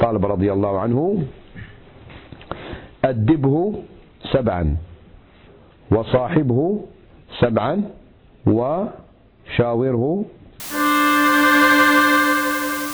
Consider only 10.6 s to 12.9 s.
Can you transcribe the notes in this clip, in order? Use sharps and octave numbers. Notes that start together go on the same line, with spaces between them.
D4 C5